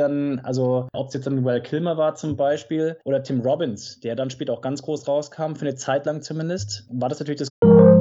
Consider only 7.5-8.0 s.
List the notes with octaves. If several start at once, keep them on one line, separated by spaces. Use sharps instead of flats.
G#2 F3 G#3 A#4
C5